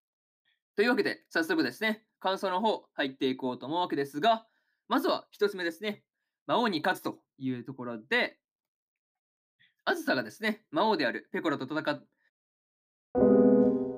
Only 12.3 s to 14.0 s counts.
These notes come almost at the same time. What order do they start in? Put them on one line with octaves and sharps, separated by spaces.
B3 C3 G#3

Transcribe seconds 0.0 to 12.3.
というわけで、早速ですね、感想の方入っていこうと思うわけですが、まずは一つ目ですね、魔王に勝つというところで、あずさがですね、魔王であるペコラと戦って